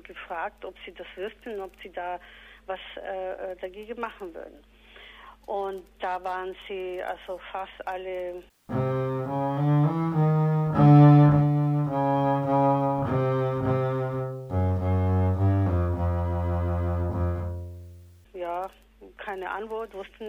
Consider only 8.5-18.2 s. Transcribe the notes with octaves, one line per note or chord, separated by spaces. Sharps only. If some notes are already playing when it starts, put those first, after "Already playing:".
C3
C#3
D3
E3
D#3
D3
D3
C#3
C#3
C3
C3
F#2
F#2
G2
F2
F2
F2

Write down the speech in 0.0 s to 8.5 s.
gefragt, ob sie das wüssten, ob sie da was äh, dagegen machen würden. Und da waren sie also fast alle,